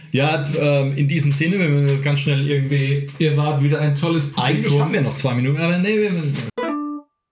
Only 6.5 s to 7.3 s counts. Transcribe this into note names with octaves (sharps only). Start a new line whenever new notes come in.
B4
E4
D4